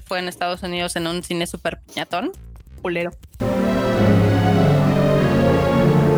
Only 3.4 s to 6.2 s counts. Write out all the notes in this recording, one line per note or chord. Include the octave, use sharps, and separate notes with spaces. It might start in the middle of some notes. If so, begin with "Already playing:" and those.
Already playing: A#2 G3 C4
E5
G#2 F3 G#3 C#4 F#5
F#5
D3 G3 C4 E5
D#5
F2 C#3 F3 A#3 C#4 C#5
F#2 D3 F3 A3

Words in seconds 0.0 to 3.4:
fue en Estados Unidos en un cine super piñatón. Culero.